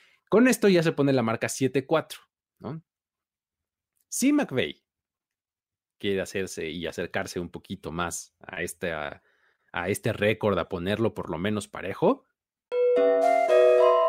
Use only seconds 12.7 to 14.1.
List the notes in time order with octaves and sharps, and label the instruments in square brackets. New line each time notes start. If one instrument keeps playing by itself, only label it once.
[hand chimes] B4
C#4 G4 E5
[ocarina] F5
[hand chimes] F#4 B4 D5 [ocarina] D#5
[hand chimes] E5 B5 C6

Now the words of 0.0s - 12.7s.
Con esto ya se pone la marca 7-4, ¿no? Si McVeigh quiere hacerse y acercarse un poquito más a este, a, este récord, a ponerlo por lo menos parejo,